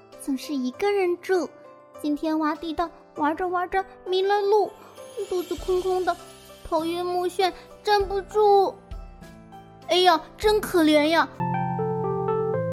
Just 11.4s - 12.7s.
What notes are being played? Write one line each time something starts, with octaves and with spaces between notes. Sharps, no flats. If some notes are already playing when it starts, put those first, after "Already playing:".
Already playing: C3 F3 A5 A#5
G5
A4
G4
A4
A2 E3 C5